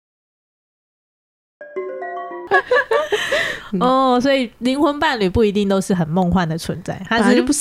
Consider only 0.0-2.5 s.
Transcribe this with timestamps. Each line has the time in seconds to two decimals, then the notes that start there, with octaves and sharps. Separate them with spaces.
1.61 D5
1.76 F#4
1.89 C5
2.02 F5
2.16 C#6
2.31 F4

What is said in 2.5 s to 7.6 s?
哦，所以灵魂伴侣不一定都是很梦幻的存在，它是